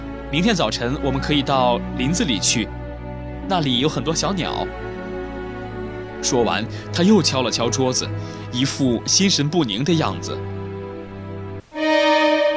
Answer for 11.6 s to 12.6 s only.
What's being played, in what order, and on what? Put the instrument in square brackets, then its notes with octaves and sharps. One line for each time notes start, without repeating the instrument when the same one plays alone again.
[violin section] D#4 D5 D#5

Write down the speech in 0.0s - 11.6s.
明天早晨我们可以到林子里去，那里有很多小鸟。”说完，他又敲了敲桌子，一副心神不宁的样子。